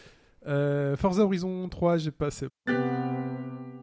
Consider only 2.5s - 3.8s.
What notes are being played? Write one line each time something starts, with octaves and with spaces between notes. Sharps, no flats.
C3 B3 G4 F#6 A6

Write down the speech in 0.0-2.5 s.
Euh, Forza Horizon 3, j'ai passé.